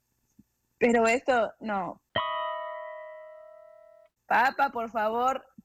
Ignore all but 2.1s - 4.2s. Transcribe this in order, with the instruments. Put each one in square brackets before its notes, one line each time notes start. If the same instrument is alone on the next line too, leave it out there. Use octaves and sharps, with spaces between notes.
[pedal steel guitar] D#5 E5 B5 C#6 D#6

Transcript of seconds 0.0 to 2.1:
Pero esto, no.